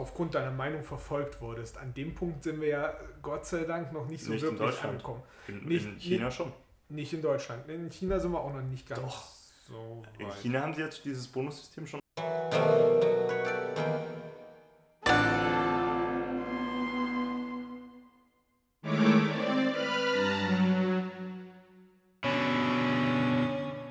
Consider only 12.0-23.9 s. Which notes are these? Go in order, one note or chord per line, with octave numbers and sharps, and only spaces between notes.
E3 F#3
B2 D#3 F3 G3 A3 A#3
B2 F#3
B4 C#5
G4 A4 D5
E2 D#3 A#3 G5
A1 D3 C4 F4 A4 D5 F#5
B3 C6
D#3 G#3 A3 E4 C#5 D6
C4 D5
B4 B5 F6
G2 A5 A#5
F#3
B2 D3 C#4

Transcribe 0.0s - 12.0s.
aufgrund deiner Meinung verfolgt wurdest. An dem Punkt sind wir ja Gott sei Dank noch nicht so nicht wirklich angekommen. In, nicht, in China nicht, schon. Nicht in Deutschland. In China sind wir auch noch nicht ganz. Doch so In China haben sie jetzt dieses Bonussystem schon